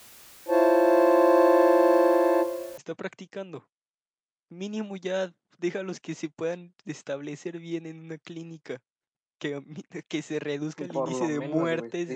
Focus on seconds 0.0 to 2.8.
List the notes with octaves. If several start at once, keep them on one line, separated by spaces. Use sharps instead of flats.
E4 F4 C5 C#5 A5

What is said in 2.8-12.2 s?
está practicando. Mínimo ya déjalos que se puedan establecer bien en una clínica. Que, que se reduzca el índice de menos, muertes sí.